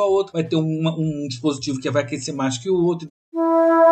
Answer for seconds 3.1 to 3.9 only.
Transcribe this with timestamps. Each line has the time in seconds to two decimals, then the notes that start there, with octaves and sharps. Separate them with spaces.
3.34 E4